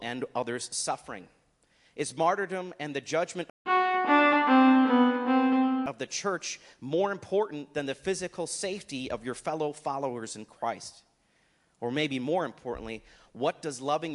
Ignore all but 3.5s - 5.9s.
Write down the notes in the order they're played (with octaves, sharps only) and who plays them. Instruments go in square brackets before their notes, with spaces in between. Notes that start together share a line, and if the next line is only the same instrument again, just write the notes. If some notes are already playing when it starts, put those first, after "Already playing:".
[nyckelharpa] F#4
D4
C4
B3
C4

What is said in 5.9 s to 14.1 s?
of the church more important than the physical safety of your fellow followers in Christ? Or maybe more importantly, what does loving